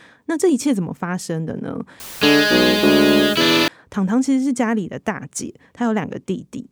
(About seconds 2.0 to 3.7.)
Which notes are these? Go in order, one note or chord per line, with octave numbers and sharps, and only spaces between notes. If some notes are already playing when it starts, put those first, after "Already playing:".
D3 G#3
B1
D2
E2 D4 E4